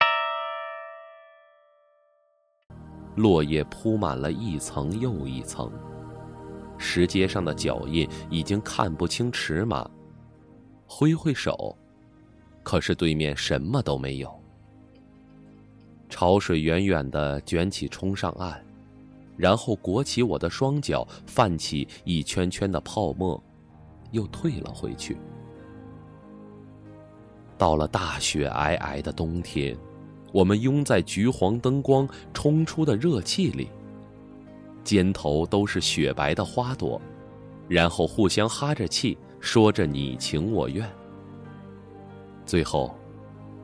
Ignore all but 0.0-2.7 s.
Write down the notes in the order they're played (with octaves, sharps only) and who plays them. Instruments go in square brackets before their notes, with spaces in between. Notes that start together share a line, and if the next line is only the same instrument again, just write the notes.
[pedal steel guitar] D5 E5 A#5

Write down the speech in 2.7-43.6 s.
落叶铺满了一层又一层，石阶上的脚印已经看不清尺码，挥挥手，可是对面什么都没有。潮水远远的卷起冲上岸，然后裹起我的双脚，泛起一圈圈的泡沫。又退了回去。到了大雪皑皑的冬天，我们拥在橘黄灯光冲出的热气里，肩头都是雪白的花朵，然后互相哈着气，说着你情我愿。最后，